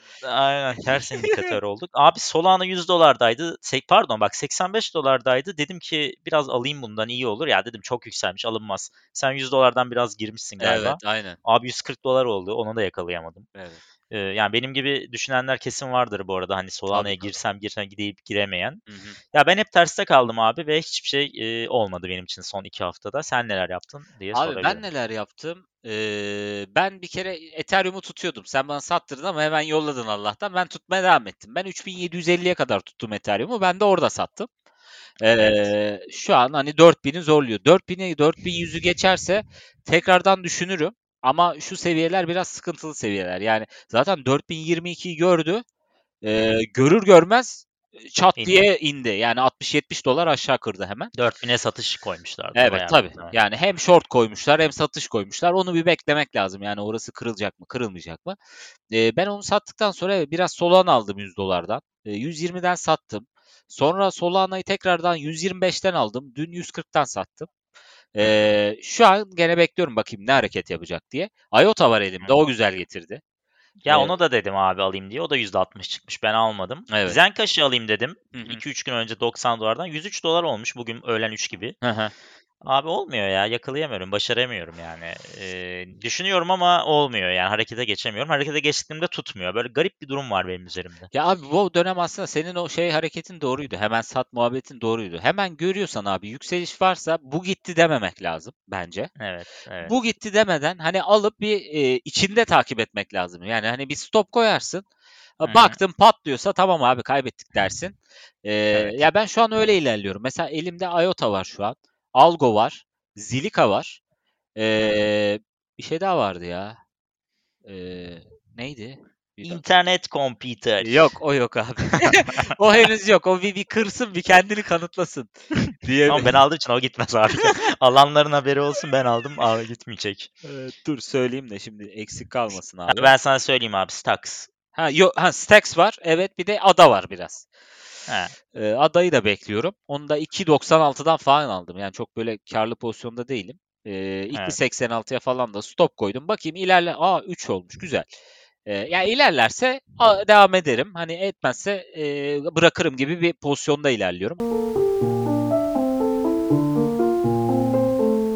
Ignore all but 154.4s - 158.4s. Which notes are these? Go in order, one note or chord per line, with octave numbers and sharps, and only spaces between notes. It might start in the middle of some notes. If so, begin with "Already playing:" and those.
Already playing: A#3
A4
G4
A#2
D4
E5
C4
A4
E4
D3
A#3
F4
A#2
C4
C5
A3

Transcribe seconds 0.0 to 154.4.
Aynen ters indikatör olduk. Abi Solana 100 dolardaydı. Se- pardon bak 85 dolardaydı. Dedim ki biraz alayım bundan iyi olur. Ya dedim çok yükselmiş alınmaz. Sen 100 dolardan biraz girmişsin galiba. Evet aynen. Abi 140 dolar oldu. Onu da yakalayamadım. Evet. Ee, yani benim gibi düşünenler kesin vardır bu arada. Hani Solana'ya girsem girsem gidip giremeyen. Hı hı. Ya ben hep terste kaldım abi ve hiçbir şey e, olmadı benim için son iki haftada. Sen neler yaptın diye Abi sorabilirim. ben neler yaptım? Ee, ben bir kere Ethereum'u tutuyordum. Sen bana sattırdın ama hemen yolladın Allah'tan. Ben tutmaya devam ettim. Ben 3750'ye kadar tuttum Ethereum'u. Ben de orada sattım. Ee, Evet. Şu an hani 4000'i zorluyor. 4000'i 4100'ü geçerse tekrardan düşünürüm. Ama şu seviyeler biraz sıkıntılı seviyeler. Yani zaten 4022'yi gördü. Ee, görür görmez çat İndi. diye indi. Yani 60-70 dolar aşağı kırdı hemen. 4000'e satış koymuşlardı. Evet tabii. muhtemelen. Yani hem short koymuşlar hem satış koymuşlar. Onu bir beklemek lazım. Yani orası kırılacak mı, kırılmayacak mı? Ee, ben onu sattıktan sonra biraz Solana aldım 100 dolardan. Ee, 120'den sattım. Sonra Solana'yı tekrardan 125'ten aldım. Dün 140'tan sattım. Ee, şu an gene bekliyorum bakayım ne hareket yapacak diye. IOTA var elimde. O güzel getirdi. Ya Evet. onu da dedim abi alayım diye. O da %60 çıkmış. Ben almadım. Evet. Zencaş'ı alayım dedim. Hı hı. 2-3 gün önce 90 dolardan. 103 dolar olmuş bugün öğlen 3 gibi. Hı hı. Abi olmuyor ya. Yakalayamıyorum. Başaramıyorum yani. Ee, düşünüyorum ama olmuyor yani. Harekete geçemiyorum. Harekete geçtiğimde tutmuyor. Böyle garip bir durum var benim üzerimde. Ya abi bu dönem aslında senin o şey hareketin doğruydu. Hemen sat muhabbetin doğruydu. Hemen görüyorsan abi yükseliş varsa bu gitti dememek lazım bence. Evet. evet. Bu gitti demeden hani alıp bir e, içinde takip etmek lazım. Yani hani bir stop koyarsın. Hı hı. Baktın patlıyorsa tamam abi kaybettik dersin. Ee, Evet. Ya ben şu an öyle ilerliyorum. Mesela elimde IOTA var şu an. Algo var. Zilika var. Ee, bir şey daha vardı ya. Ee, neydi? İnternet computer. Yok o yok abi. o henüz yok. O bir, bir kırsın bir kendini kanıtlasın. diye. Ama ben aldığım için o gitmez abi. Alanların haberi olsun ben aldım. Abi gitmeyecek. Evet, dur söyleyeyim de şimdi eksik kalmasın Ha, abi. Ben sana söyleyeyim abi. Stacks. Ha, yok, ha Stacks var. Evet bir de Ada var biraz. He. Ee, adayı da bekliyorum. Onu da 2.96'dan falan aldım. Yani çok böyle karlı pozisyonda değilim. Ee, 2.86'ya falan da stop koydum. Bakayım ilerle. Aa 3 olmuş. Güzel. Ee, yani ilerlerse a- devam ederim. Hani etmezse e, bırakırım gibi bir pozisyonda ilerliyorum.